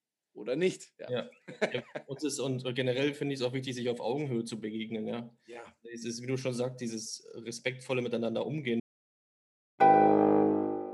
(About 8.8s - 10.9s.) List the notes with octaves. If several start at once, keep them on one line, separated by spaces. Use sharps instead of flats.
G#1 B4 E5 G5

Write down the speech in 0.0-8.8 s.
oder nicht. Ja. ja. und, ist, und generell finde ich es auch wichtig, sich auf Augenhöhe zu begegnen. Ja. ja. Es ist, wie du schon sagst, dieses respektvolle Miteinander umgehen.